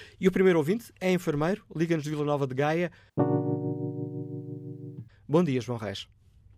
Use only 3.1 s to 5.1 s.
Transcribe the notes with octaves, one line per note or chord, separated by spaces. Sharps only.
A#2 C#3 E3 D4 F#4 A#4